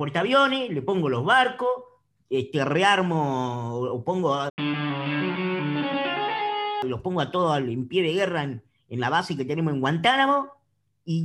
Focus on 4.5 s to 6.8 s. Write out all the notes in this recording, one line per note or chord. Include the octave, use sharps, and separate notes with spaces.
D3
D3
C#3
D3
F#3
F3
F#3
D3
D4
C#4
C#4
F4
G#4
A4
G#4